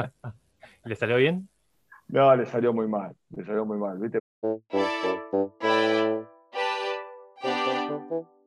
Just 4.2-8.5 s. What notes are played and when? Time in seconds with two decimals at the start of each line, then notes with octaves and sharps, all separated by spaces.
4.43 A2
4.73 G2 E4 A4 D5
5.03 F#2
5.33 G2
5.63 A2 E4 B4 D5 G5
6.53 G4 B4 D5 A5
7.44 C3 B3 D4 G4 D5 G5
7.66 C3
7.89 D3
8.11 E3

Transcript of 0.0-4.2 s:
¿Le salió bien? No, le salió muy mal, le salió muy mal, ¿viste?